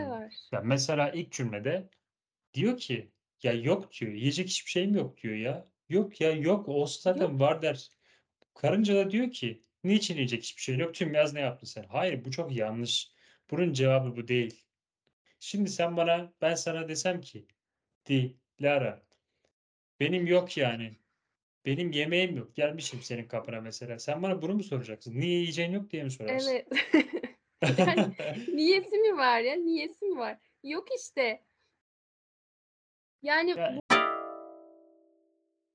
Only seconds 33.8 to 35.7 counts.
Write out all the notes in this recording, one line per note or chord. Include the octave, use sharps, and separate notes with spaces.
E4 G4 A4 D5 D#5 F5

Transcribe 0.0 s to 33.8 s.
de var. Ya mesela ilk cümlede diyor ki ya yok diyor. Yiyecek hiçbir şeyim yok diyor ya. Yok ya yok. Olsa zaten Yok. var der. Karınca da diyor ki niçin yiyecek hiçbir şey yok? Tüm yaz ne yaptın sen? Hayır bu çok yanlış. Bunun cevabı bu değil. Şimdi sen bana ben sana desem ki Dilara benim yok yani. Benim yemeğim yok. Gelmişim senin kapına mesela. Sen bana bunu mu soracaksın? Niye yiyeceğin yok diye mi sorarsın? Evet. Yani niyesi mi var ya? Niyesi mi var? Yok işte. Yani, Yani.